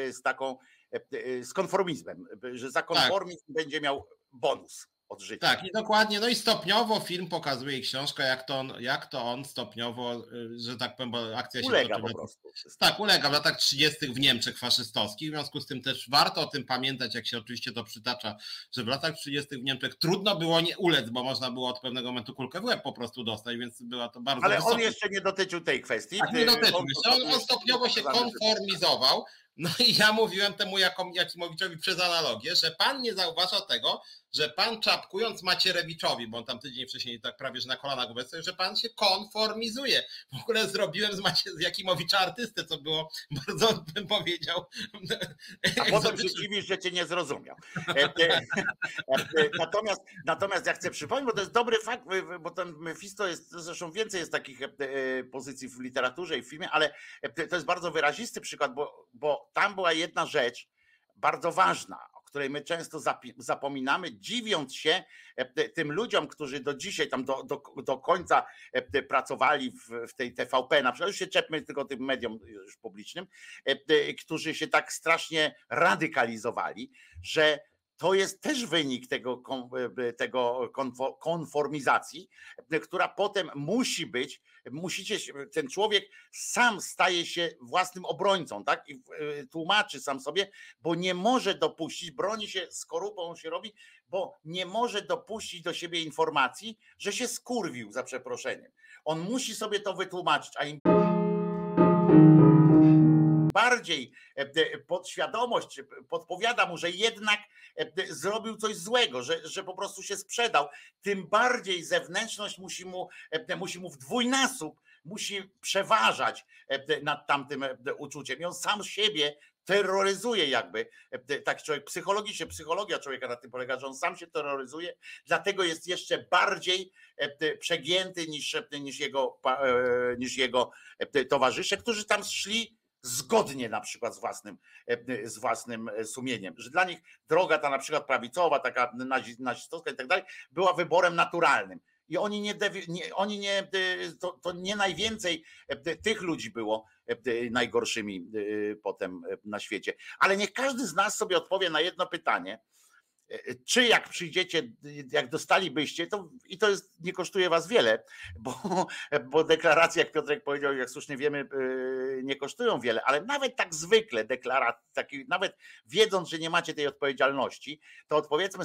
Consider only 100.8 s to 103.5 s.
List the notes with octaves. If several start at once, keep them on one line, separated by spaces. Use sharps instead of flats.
F3 G#3
F3 G#3
D#3 F#3
C#3 F3
D#3 F#3
A#2